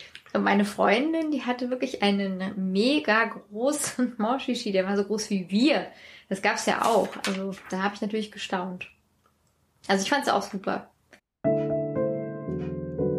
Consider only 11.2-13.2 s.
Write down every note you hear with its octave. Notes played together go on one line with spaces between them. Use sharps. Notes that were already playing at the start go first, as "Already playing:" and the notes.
D3 A3 E4 E5
E5
D3 A3 E4 C5
E2 D3 F#3
D3 F#3 B4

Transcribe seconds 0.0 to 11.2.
Und meine Freundin, die hatte wirklich einen mega großen Morshishi, der war so groß wie wir. Das gab's ja auch. Also da habe ich natürlich gestaunt. Also ich fand's auch super.